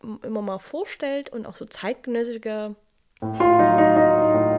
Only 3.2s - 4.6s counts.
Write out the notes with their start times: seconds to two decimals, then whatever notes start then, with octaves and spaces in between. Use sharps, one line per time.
3.22 A2
3.40 F4
3.59 F#3 D#4
3.78 D#4
3.96 A2 D#4
4.34 A2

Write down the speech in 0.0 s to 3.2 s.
immer mal vorstellt und auch so zeitgenössische